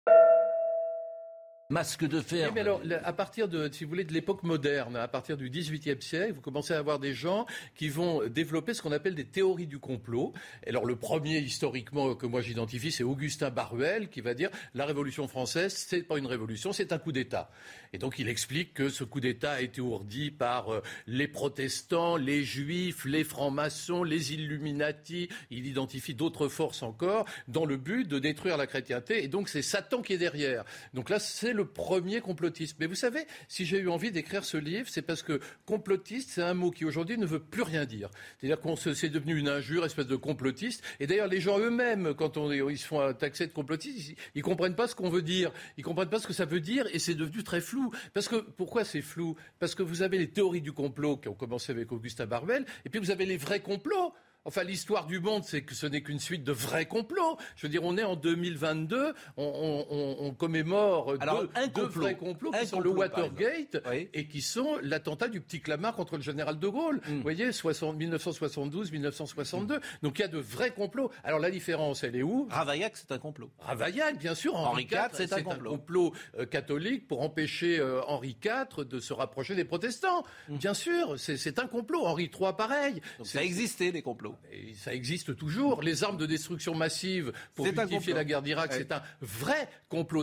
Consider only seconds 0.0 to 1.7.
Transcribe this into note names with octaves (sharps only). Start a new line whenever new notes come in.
B4 D#5 E5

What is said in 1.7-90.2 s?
masque de fer. mais alors, à partir de, si vous voulez, de l'époque moderne, à partir du XVIIIe siècle, vous commencez à avoir des gens qui vont développer ce qu'on appelle des théories du complot. Alors, le premier, historiquement, que moi j'identifie, c'est Augustin Baruel, qui va dire la Révolution française, c'est pas une révolution, c'est un coup d'État. Et donc, il explique que ce coup d'État a été ourdi par euh, les protestants, les juifs, les francs-maçons, les Illuminati, il identifie d'autres forces encore, dans le but de détruire la chrétienté. Et donc c'est Satan qui est derrière. Donc là, c'est le premier complotisme. Mais vous savez, si j'ai eu envie d'écrire ce livre, c'est parce que complotiste, c'est un mot qui aujourd'hui ne veut plus rien dire. C'est-à-dire qu'on c'est devenu une injure, espèce de complotiste. Et d'ailleurs, les gens eux-mêmes, quand on, ils se font taxer de complotiste, ils, ils comprennent pas ce qu'on veut dire. Ils comprennent pas ce que ça veut dire, et c'est devenu très flou. Parce que pourquoi c'est flou? Parce que vous avez les théories du complot qui ont commencé avec Augustin Barbel, et puis vous avez les vrais complots complot. Enfin, l'histoire du monde, c'est que ce n'est qu'une suite de vrais complots. Je veux dire, on est en 2022, on, commémore deux, vrais complots qui sont le Watergate et qui sont l'attentat du petit Clamart contre le général de Gaulle. Hmm. Vous voyez, 1972, 1962. Donc il y a de vrais complots. Alors la différence, elle est où? Ravaillac, c'est un complot. Ravaillac, bien sûr. Henri, IV, c'est un, complot, euh, catholique pour empêcher euh, Henri IV de se rapprocher des protestants. Hmm. Bien sûr, c'est un complot. Henri III, pareil. Donc, ça existait, les complots. Et ça existe toujours. Les armes de destruction massive pour justifier la guerre d'Irak, c'est un vrai complot.